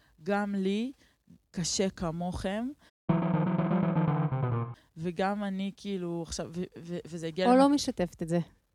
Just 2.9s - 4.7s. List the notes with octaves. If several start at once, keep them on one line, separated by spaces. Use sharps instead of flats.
E3 F#3
E3 F#3
D#3 F3
E3 F#3
E3 F#3
F3 G3
E3 F#3
D#3 F3
D3 E3
C3
B2
A#2